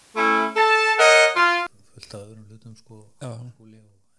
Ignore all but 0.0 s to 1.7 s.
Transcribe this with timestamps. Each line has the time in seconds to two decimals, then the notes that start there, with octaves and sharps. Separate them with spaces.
0.17 A3 C#4 E4
0.57 A4 A5
0.99 A#4 C#5 D#5 F#5
1.36 F4